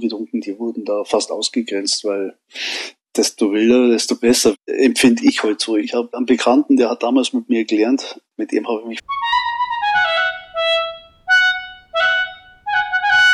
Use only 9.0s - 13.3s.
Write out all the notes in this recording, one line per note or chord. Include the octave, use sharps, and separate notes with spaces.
C#6
A#5
B5
A#5
B5
A#5
G#5
F#5
E5
F#5
E5
F#5
E5
F#5
G#5
F#5
F#5
G#5
F#5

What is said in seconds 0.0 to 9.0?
getrunken, die wurden da fast ausgegrenzt, weil desto wilder, desto besser, empfinde ich heute so. Ich habe einen Bekannten, der hat damals mit mir gelernt, mit dem habe ich mich